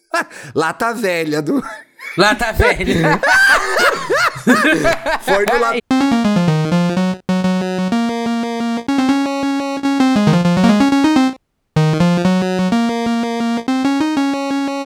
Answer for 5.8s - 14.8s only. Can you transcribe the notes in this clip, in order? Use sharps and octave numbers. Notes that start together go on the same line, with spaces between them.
C4
C#4
A#3
G#3
F3
D#3
F3
F#3
F#3
F#3
A#3
C#4
C4
C#4
C#4
C4
G#3
D#3
F3
F3
F#3
A#3
G#3
C#4
C#4
D#4
C4
D#3
F3
F#3
A#3
C4
C#4
D#4
C#4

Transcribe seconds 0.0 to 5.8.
Lata Velha do... Lá tá velho. Foi do Ai.